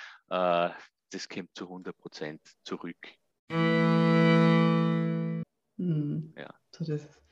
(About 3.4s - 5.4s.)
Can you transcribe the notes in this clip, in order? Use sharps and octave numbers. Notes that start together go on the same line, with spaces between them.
E3 A3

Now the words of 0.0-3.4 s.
Äh, das kommt zu 100 Prozent zurück.